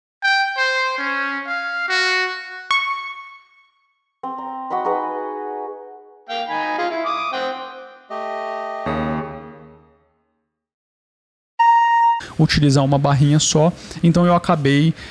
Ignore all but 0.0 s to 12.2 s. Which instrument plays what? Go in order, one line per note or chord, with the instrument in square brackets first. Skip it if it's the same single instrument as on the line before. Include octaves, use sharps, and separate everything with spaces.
[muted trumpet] G5
C5
C#4
F5
F#4
[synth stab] C#6
[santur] C4
A#5
F#4 D#5 F#5 B5
D#4 F#4 G#4 B4
[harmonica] A#3 F5 G5
D#4 G#5 B5
F4 G#4 G#5
E4
D6 D#6
C4 F#5 G5
[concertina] A3 G4 D#5
[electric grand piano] D#2 [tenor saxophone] C#3
[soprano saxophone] A#5